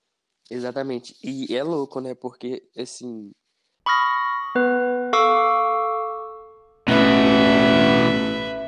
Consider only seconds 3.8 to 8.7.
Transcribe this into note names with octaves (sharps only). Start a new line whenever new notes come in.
B5 C#6 D#6 F6 A#6
B3 B4
A4 F5 C#6 D6 E6
A1 B2 E3 B4 E5